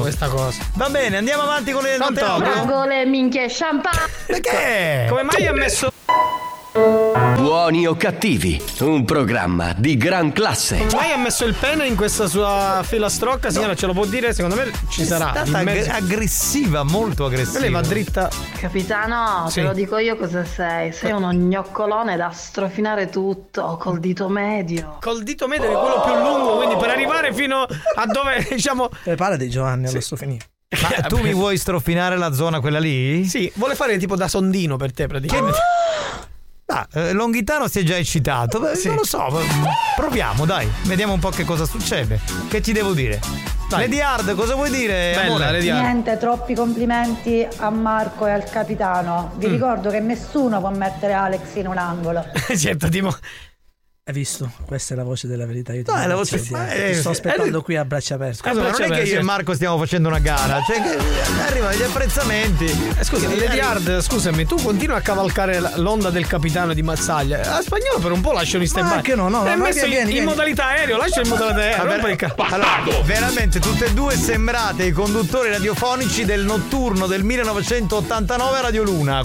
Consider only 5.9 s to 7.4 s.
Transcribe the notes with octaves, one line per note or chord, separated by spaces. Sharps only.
B5
A3
B2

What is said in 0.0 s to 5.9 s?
questa cosa. Va bene, andiamo avanti con le note. Fragole, minchia, champagne. Perché? Come mai ha messo.